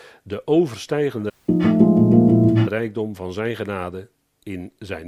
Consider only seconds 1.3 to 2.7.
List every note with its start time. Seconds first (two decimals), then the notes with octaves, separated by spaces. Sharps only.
1.48 F3 D#4
1.64 F3 A3
1.80 F3 G#3
1.96 A#2 A3
2.12 F3 A#3
2.29 A#2 E4
2.44 A2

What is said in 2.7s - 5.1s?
rijkdom van Zijn genade in zijn